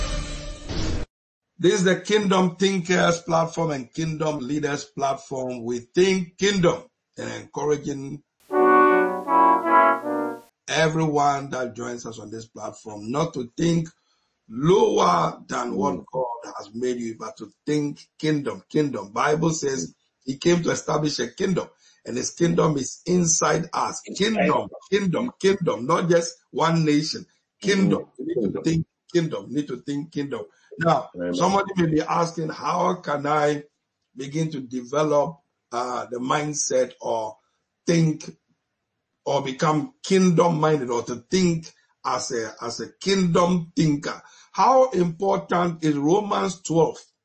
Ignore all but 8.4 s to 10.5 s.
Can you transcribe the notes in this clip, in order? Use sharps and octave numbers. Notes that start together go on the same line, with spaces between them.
C#3 F#3 B3 D4 F#4
G2 F#3 B3
A#2 F#3 A#3 C#4 E4
B2 A#3 C#4 E4
B2 A#3 D4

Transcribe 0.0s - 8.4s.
This is the Kingdom Thinkers platform and Kingdom Leaders platform. We think kingdom and encouraging